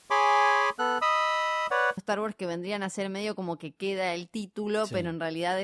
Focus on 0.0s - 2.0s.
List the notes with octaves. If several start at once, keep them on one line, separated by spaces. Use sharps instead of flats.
G#4 C#5 G#5 B5 C6 D6
B3 A4 F#6
D#5 B5 D#6 E6
B4 C#5 D5 F#5